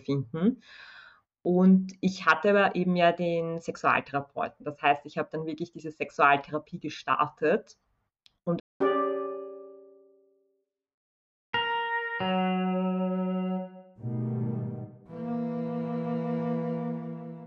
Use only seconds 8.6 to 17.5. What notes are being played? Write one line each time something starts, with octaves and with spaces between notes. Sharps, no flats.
C#4 G4 G#4 D5
A#4
F#3
G#2 B2 D#3 G3 A3
E3 A#3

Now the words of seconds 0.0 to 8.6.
finden. Und ich hatte aber eben ja den Sexualtherapeuten. Das heißt, ich habe dann wirklich diese Sexualtherapie gestartet. Und